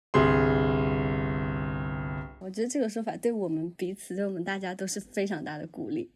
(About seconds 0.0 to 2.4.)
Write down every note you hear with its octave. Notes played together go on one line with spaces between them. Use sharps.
G1 C2 G#4 C6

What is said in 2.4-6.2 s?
我觉得这个说法对我们彼此，对我们大家都是非常大的鼓励。